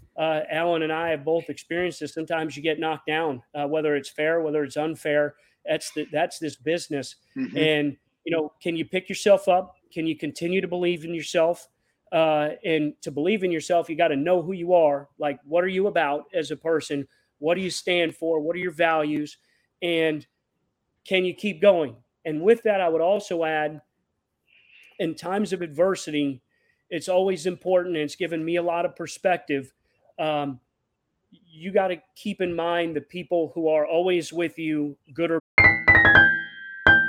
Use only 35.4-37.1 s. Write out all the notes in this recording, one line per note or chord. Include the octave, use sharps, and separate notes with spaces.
C7
B6
B6
A#6
G#6
G6
G6